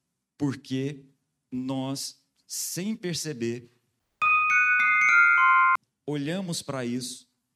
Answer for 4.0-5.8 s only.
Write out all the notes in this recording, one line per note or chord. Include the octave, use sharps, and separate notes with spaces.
D#6 D#7
F#6 C#7
D#6 C7
C#7
F6 D7
C6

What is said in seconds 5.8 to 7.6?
olhamos para isso